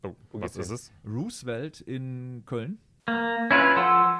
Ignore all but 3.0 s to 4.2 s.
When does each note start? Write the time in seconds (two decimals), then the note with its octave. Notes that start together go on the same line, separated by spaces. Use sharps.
3.08 A#3
3.51 C#4 E4 F4 B4
3.76 F3 A4 F#5 C6 E6